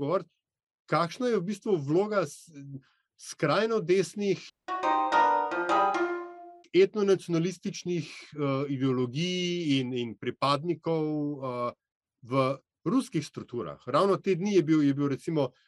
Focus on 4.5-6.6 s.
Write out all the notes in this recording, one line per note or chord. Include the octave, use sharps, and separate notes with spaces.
F#4
D#4 G4 C5
B3 D4 A#4
F3
G3 G#4 B5
F4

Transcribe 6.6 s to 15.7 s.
etnonacionalističnih uh, ideologij in, in pripadnikov uh, v ruskih strukturah. Ravno te dni je bil, je bil recimo